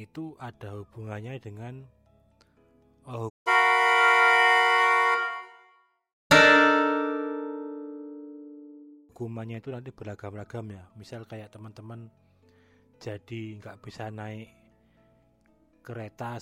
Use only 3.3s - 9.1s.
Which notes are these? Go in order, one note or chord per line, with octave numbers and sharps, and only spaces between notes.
F#4 A#4 F5 B5
D4 D#4 A4 A#4 D5